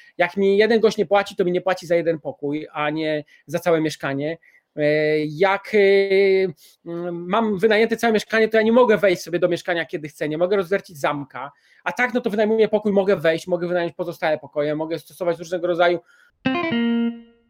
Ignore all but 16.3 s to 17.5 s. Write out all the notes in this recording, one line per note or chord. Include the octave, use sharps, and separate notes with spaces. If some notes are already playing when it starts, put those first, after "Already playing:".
C4
F4
E4
A#3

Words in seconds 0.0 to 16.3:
Jak mi jeden gość nie płaci, to mi nie płaci za jeden pokój, a nie za całe mieszkanie. E, jak e, mam wynajęte całe mieszkanie, to ja nie mogę wejść sobie do mieszkania, kiedy chcę, nie mogę rozwercić zamka, a tak, no to wynajmuję pokój, mogę wejść, mogę wynająć pozostałe pokoje, mogę stosować różnego rodzaju